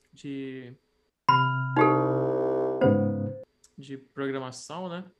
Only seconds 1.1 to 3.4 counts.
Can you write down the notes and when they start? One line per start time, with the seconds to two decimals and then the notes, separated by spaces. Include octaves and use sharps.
1.29 C3 B5 F6
1.77 C2 D#4 G4 A4
2.81 G#2 C#3 B3 C5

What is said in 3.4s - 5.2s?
de programação, né?